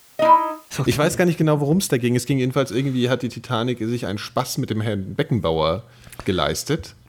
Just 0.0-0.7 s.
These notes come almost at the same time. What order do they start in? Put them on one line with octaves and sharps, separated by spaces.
D#5 D#4 E4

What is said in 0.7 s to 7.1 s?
Okay. Ich weiß gar nicht genau, worum es da ging. Es ging jedenfalls irgendwie, hat die Titanic sich einen Spaß mit dem Herrn Beckenbauer geleistet.